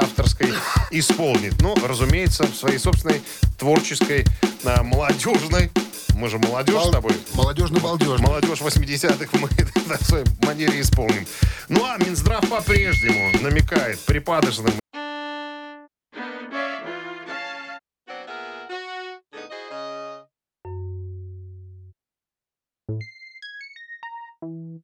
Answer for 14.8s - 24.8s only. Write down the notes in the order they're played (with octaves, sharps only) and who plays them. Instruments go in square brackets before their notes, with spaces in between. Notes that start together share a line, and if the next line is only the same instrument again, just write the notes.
[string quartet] D4
[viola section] A#3 B3 D4 D#4
C#4 C#5 D5 E5 F5
E3 F4
C#4 F5 A5
[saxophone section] F#3 B3 C4 D4 F#4
A#2 B3 G#4 A#4 E5 F#5
F#4
A2 D3 B3 D#4 G#4 A4
E4 F#4 G#4 C5 D#5
C#3 D#5
[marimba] F#2
[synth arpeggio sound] A2
C7
G#6
C#7
A#6
A#5
E3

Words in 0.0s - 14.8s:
авторской исполнит. Ну, разумеется, в своей собственной творческой, а, молодежной. Мы же молодежь с тобой. Молодежно-балдежно. Молодежь 80-х мы в своей манере исполним. Ну а Минздрав по-прежнему намекает припадочным